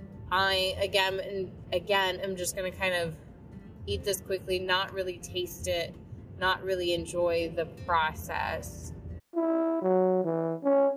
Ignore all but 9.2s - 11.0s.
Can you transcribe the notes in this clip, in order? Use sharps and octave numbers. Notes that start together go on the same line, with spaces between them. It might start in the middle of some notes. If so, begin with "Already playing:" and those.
E4
F#3
E3
C#4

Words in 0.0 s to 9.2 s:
i again and again am just going to kind of eat this quickly not really taste it not really enjoy the process